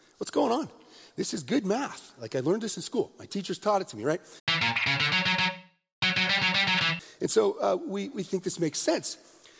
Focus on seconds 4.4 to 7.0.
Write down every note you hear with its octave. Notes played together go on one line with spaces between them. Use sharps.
E3
A#2
C#3
D3
F#3
F#3
F#3
F#3
F#3
G3
F#3
G3
F#3
E3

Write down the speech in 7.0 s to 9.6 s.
And so uh, we, we think this makes sense.